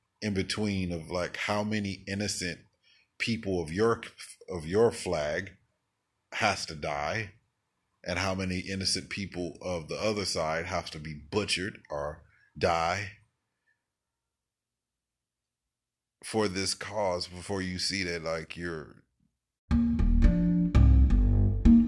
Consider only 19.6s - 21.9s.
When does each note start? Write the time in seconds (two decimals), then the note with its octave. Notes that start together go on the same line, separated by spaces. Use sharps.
19.71 D#2
19.99 D#1
20.22 F3 D4
20.75 C2 G#2
21.10 G1
21.65 A#3 D#4